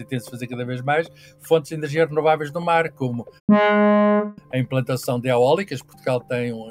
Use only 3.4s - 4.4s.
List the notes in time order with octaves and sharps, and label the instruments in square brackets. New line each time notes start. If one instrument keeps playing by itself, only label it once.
[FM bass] G#3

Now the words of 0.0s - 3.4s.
e tem-se fazer cada vez mais, fontes de energia renováveis do mar, como